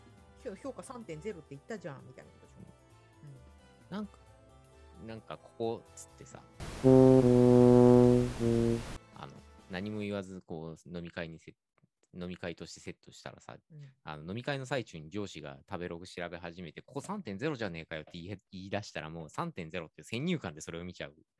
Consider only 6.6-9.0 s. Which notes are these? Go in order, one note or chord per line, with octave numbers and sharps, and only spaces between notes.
C3
B2
A#2